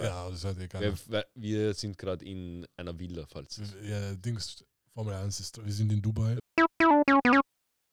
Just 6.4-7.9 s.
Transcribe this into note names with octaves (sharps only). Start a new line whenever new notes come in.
E4
E4
D4
C#4
B3
C#4